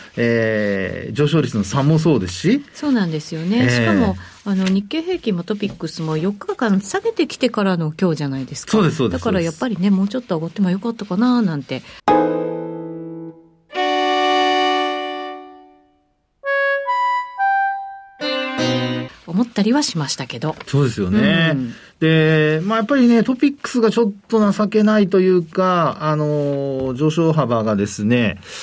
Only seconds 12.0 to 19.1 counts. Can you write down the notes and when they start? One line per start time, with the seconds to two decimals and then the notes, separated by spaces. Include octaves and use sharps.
12.08 E3 B3 D#4 G#4 A4 B4 C5
13.75 D4 F#4 D5
16.45 C#5
16.88 B5
17.39 G5
18.21 C4 D4
18.58 B2 B3 D#4